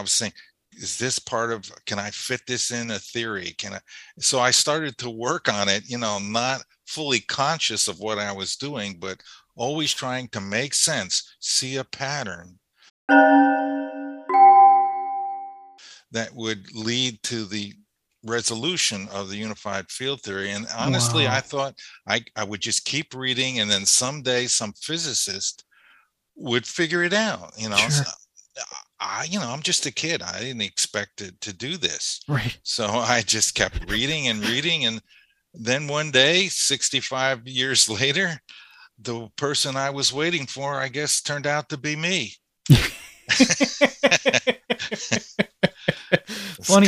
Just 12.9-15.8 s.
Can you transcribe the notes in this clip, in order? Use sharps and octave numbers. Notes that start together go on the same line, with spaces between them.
C#4 C5 C#5 D#5 A#5
F#4 G5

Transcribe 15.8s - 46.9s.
that would lead to the resolution of the unified field theory and honestly Wow. i thought I, I would just keep reading and then someday some physicist would figure it out you know Sure. So, I, you know i'm just a kid i didn't expect to, to do this Right. so I just kept reading and reading. And then one day, 65 years later, the person I was waiting for, I guess, turned out to be me. Funny